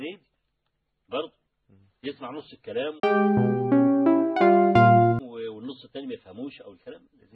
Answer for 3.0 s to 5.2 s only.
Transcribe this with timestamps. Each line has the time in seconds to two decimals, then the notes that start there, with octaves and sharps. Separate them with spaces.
3.03 G#3 G4 G5
3.37 B2
3.72 C#4
4.06 E4
4.36 F#5
4.40 G3 F4 F5
4.75 A#2 F4 F5